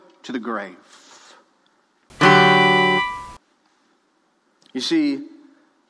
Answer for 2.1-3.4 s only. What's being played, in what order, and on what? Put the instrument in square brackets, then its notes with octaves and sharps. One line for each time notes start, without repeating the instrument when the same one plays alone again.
[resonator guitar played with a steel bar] D3 F#3 G4 [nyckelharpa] B5 D6